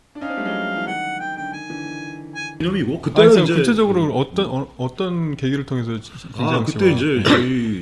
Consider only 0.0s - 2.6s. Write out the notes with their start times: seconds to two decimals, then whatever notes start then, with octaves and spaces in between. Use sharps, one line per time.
0.15 D4
0.21 C#4 D#4 F5
0.29 C4 D4
0.37 G3 A3
0.45 F#3 G#3
0.77 E3
0.87 D#3 F#5
1.20 D#3 G5
1.36 D3 G5
1.53 D#3 G#5
1.70 D3 E3
1.86 D#3
2.35 G#5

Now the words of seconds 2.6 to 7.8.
개념이고 그때는 제가 이제 구체적으로 어떤 어, 어떤 계기를 통해서 지- 아 그때 이제 저희